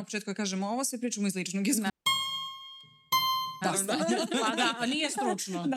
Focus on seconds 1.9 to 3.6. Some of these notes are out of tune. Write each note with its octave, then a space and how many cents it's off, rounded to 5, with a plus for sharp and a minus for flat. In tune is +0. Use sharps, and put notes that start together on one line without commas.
C6 +45
C6 -5